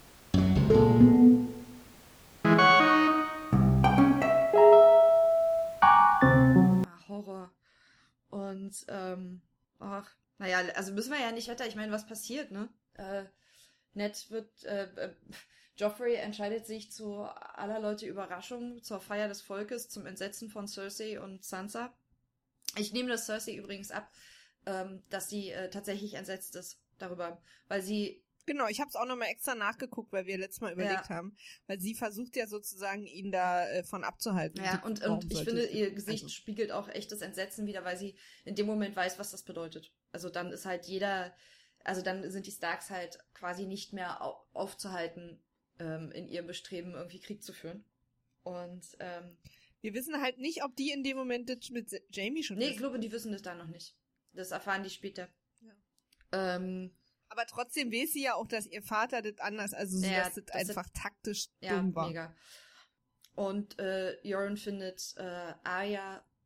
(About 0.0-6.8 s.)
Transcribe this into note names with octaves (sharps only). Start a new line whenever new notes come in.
F#2 F#3
C#2 C3
A#2 G#3 A4
B3
E3 G#3
C#5 F#5 C#6
D#4
C2
G5
C#4
E5
G#4 E5 A#5
E5
G5 G#5 A#5 C#6 D6 F#6
D2 C3 C4 A6
F#3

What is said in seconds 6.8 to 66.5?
Ja, Horror. Und, ähm, ach, naja, also müssen wir ja nicht weiter. Ich meine, was passiert, ne? Äh, Ned wird, äh, äh, Joffrey entscheidet sich zu aller Leute Überraschung zur Feier des Volkes, zum Entsetzen von Cersei und Sansa. Ich nehme das Cersei übrigens ab, ähm, dass sie äh, tatsächlich entsetzt ist darüber, weil sie Genau, ich habe es auch nochmal extra nachgeguckt, weil wir letztes Mal überlegt haben. Weil sie versucht ja sozusagen, ihn da äh, von abzuhalten. Ja, und, und ich finde, ihr Gesicht Also, spiegelt auch echtes Entsetzen wieder, weil sie in dem Moment weiß, was das bedeutet. Also dann ist halt jeder, also dann sind die Starks halt quasi nicht mehr au aufzuhalten ähm, in ihrem Bestreben, irgendwie Krieg zu führen. Und ähm, wir wissen halt nicht, ob die in dem Moment das mit Jamie schon nee, ich glaube, die wissen das da noch nicht. Das erfahren die später. Ja. Ähm, Aber trotzdem weiß sie ja auch, dass ihr Vater das anders, also so, Ja, dass das das einfach taktisch Ja, dumm war. mega. Und äh, Joran findet äh, Arya